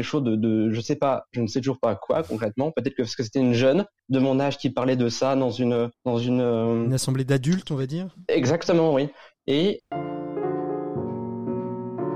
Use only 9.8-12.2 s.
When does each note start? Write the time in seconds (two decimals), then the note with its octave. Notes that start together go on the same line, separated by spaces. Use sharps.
9.92 D3 F3 F5
10.37 G#4
10.43 D3 F3 F#4
10.69 G#4
10.95 A#2 F#3
11.47 B2 F#3
11.98 D3 F#3 F4